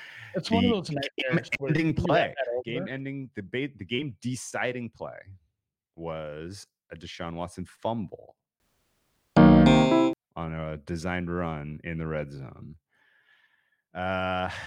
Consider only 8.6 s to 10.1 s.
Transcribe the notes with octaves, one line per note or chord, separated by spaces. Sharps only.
B1 D#3 A#3
C3
E4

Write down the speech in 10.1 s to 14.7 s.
on a designed run in the red zone. Uh,